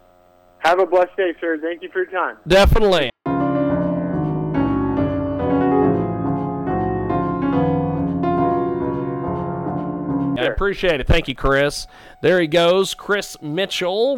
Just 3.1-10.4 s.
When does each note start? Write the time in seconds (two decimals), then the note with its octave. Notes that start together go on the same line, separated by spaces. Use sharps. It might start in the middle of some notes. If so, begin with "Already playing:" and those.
3.26 C#2 C#3 F3 F4
3.40 D4
3.55 D4
3.69 F1 F2 F3
4.11 G#1 G#2 F#3
4.54 B1 A2 F#3 C#4
4.96 F#1 F#2 D3 D4
5.39 F2 C#3 F#3 B3
5.50 C#4
5.61 F#4
5.71 G#4
5.82 A1 A2 F3
6.24 D2 C#3 F3
6.67 B1 A2 F3 F#4
7.09 D2 C#3 F3 F4
7.42 C#4
7.52 G#1 F#2 F3 B3
7.95 F2 C#3 F3
8.23 F4
8.37 C#2 B2 F#3 F4
8.80 C#2 B2 F#3
9.23 F#1 F#2 F3
9.66 D2 D3 F3
10.08 C#2 C#3 F3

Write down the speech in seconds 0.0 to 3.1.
Have a blessed day, sir. Thank you for your time. Definitely.